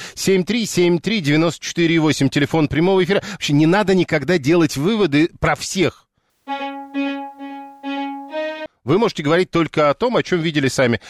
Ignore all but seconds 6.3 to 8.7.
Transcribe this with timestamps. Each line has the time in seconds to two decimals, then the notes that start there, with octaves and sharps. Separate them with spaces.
6.48 C#4
6.94 C#4
7.39 C#4
7.86 C#4
8.32 D#4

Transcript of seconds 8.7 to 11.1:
Вы можете говорить только о том, о чем видели сами.